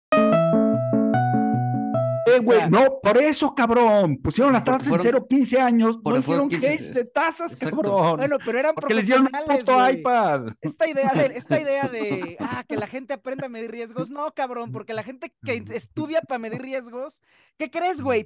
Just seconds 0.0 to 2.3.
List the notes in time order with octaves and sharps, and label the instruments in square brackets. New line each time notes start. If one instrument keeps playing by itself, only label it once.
[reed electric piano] A3 C#4 D#5
E3 E5
A3 C#4
B2
A3 C#4
B2 F#5
A3 C#4
B2
A3 C#4
B2 E5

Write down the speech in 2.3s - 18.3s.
ver, O güey, sea, no, por eso, cabrón. Pusieron las tasas fueron- en 0, 15 años, no hicieron 15, hedge de tasas, exacto. cabrón. Bueno, pero eran porque les dieron un puto güey. iPad. Esta idea de, esta idea de, ah, que la gente aprenda a medir riesgos, no, cabrón, porque la gente que estudia para medir riesgos, ¿qué crees, güey?